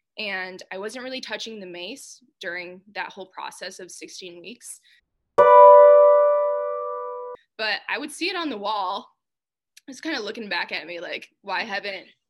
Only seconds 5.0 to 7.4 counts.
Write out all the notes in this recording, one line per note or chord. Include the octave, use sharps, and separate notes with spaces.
B4 D5